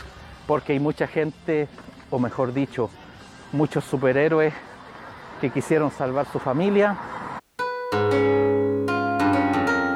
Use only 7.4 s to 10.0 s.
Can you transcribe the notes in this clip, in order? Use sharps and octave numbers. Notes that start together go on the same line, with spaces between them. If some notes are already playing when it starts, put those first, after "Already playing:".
B4
G#2
C#4
F4
G2
C#4
F2
A#4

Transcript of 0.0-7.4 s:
porque hay mucha gente, o mejor dicho, muchos superhéroes que quisieron salvar su familia